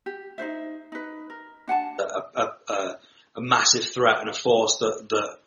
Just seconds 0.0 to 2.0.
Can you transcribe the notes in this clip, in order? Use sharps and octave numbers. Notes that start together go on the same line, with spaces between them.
G4
D#4 F4 C5 E5
D#4 B4
A#4
D4 F#5 G#5 A5